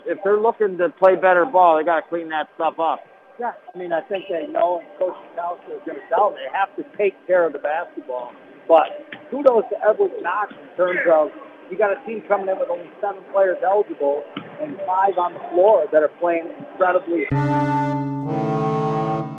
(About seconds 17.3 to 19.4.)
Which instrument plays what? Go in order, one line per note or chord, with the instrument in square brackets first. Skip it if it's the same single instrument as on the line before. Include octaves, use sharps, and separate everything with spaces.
[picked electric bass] C#3 [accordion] D4
[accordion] A2 D#3